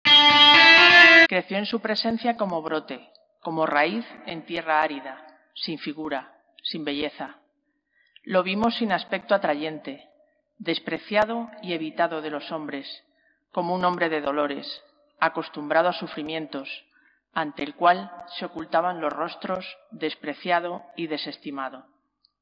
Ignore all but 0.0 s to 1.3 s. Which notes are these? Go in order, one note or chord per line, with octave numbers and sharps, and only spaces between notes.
D4
D4
E4
F4
F4
E4